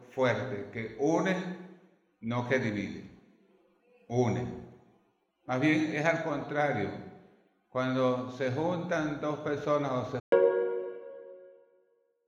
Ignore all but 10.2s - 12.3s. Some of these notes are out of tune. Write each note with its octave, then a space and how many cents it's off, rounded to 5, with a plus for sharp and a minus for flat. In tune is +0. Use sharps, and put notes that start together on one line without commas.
F#4 +0 A#4 +25 C#5 -25